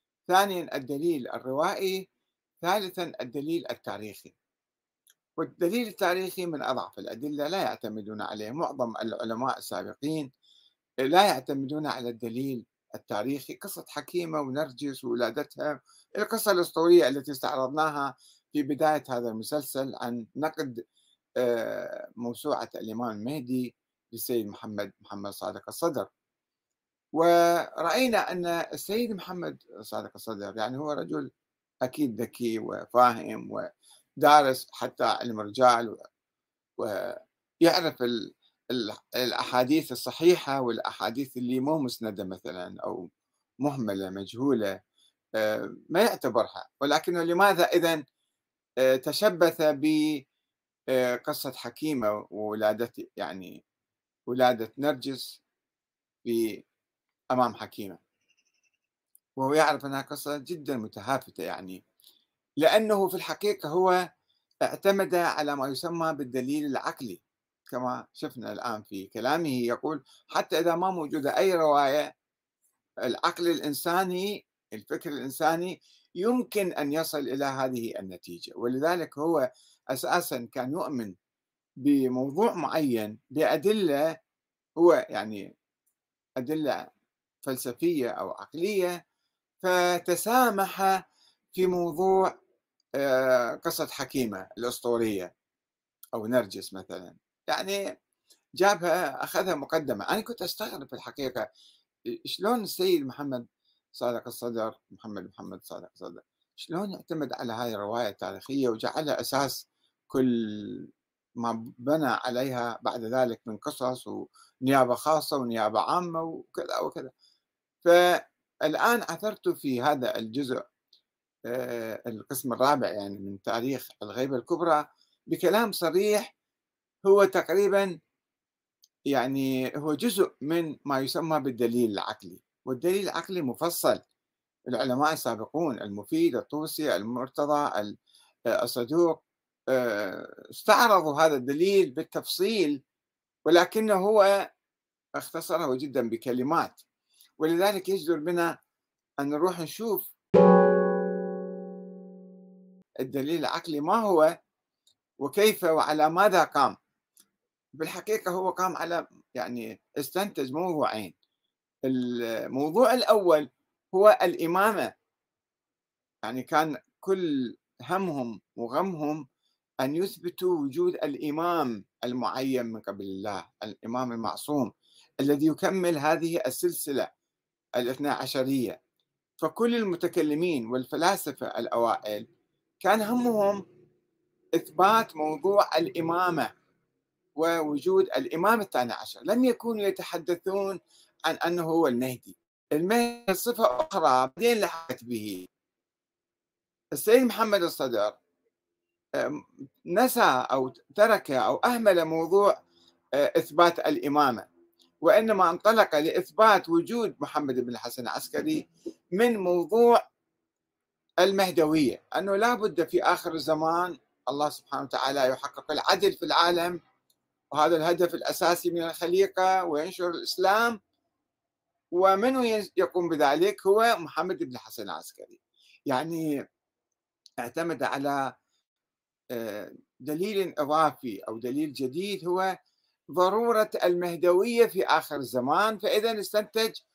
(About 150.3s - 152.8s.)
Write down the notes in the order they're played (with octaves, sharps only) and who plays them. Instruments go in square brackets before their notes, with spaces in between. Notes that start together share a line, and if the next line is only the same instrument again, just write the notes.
[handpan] F#3 G4 G#4 B4 C#5